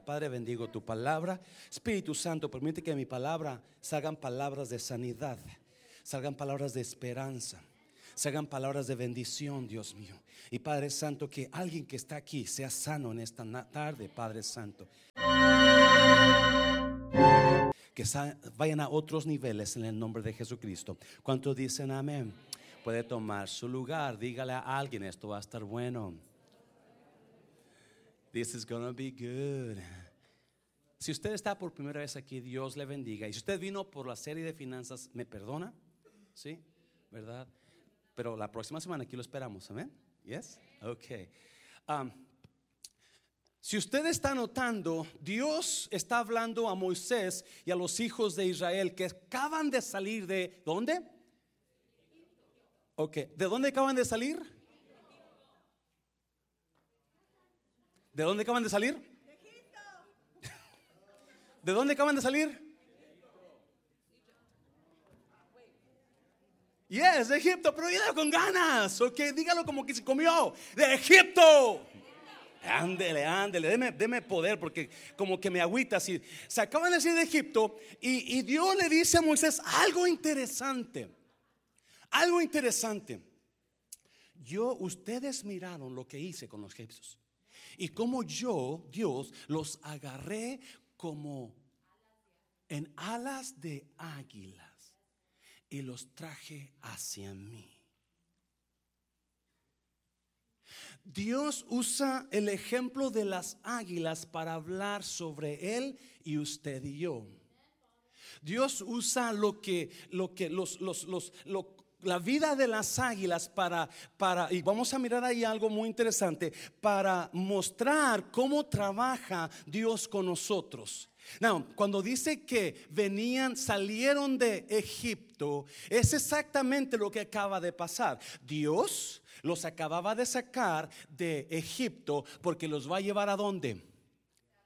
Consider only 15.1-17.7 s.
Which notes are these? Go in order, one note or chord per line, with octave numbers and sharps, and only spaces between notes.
A#1 C4 D5 C6 F#6 A#6
G#1 C#3 F#4 C5 A5